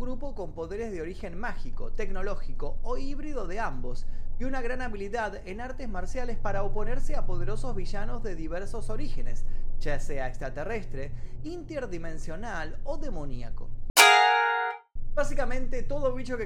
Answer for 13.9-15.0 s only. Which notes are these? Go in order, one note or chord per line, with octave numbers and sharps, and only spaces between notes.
G#4 A#4 F5 F#5